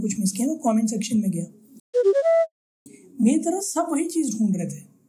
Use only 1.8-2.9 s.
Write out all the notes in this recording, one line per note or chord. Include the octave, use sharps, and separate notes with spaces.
B4
G4
C#5
E5